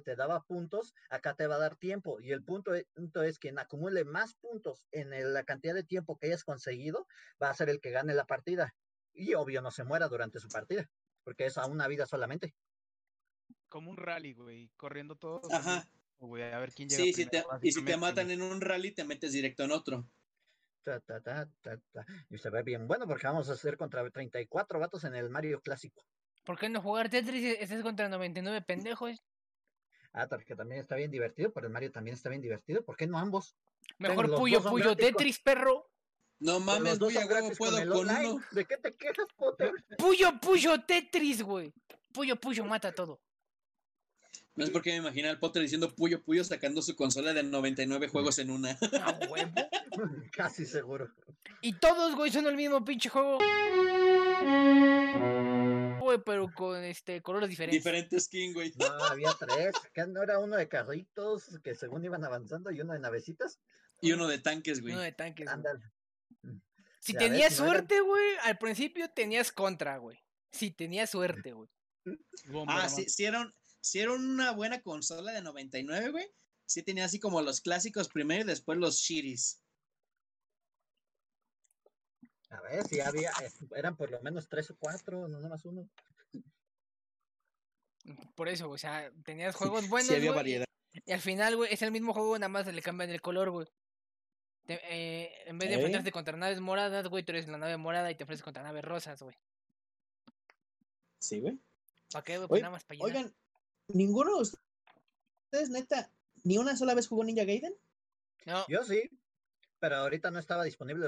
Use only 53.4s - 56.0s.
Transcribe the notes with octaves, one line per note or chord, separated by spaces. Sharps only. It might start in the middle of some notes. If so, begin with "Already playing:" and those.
Already playing: G#4
F#4
C#4
B2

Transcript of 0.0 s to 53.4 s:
te daba puntos, acá te va a dar tiempo. Y el punto es, punto es quien acumule más puntos en el- la cantidad de tiempo que hayas conseguido, va a ser el que gane la partida. Y obvio no se muera durante su partida, porque es a una vida solamente. Como un rally, güey, corriendo todos. Ajá. Güey, a ver quién llega Sí, si te- primero, y si te matan en un rally, te metes directo en otro. Ta, ta, ta, ta, ta. Y se ve bien bueno porque vamos a hacer contra 34 vatos en el Mario clásico. ¿Por qué no jugar Tetris? Estás contra 99 pendejos. Ah, que también está bien divertido, pero el Mario también está bien divertido. ¿Por qué no ambos? Mejor Puyo Puyo con- Tetris, perro. No mames, voy a huevo, puedo con online. uno. ¿De qué te quejas, Potter? Puyo Puyo Tetris, güey. Puyo Puyo mata todo. No es porque me imagino al Potter diciendo Puyo Puyo sacando su consola de 99 juegos en una. A huevo. Casi seguro. Y todos, güey, son el mismo pinche juego,